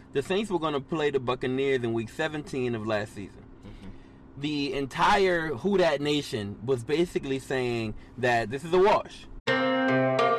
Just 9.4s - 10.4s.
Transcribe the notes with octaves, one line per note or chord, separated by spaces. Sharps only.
A#3 C4
C3
A#3